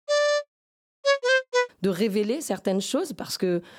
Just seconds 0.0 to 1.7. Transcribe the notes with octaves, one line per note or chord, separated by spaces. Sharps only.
D5
C#5
B4
C5
B4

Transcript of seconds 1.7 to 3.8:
révéler certaines choses parce que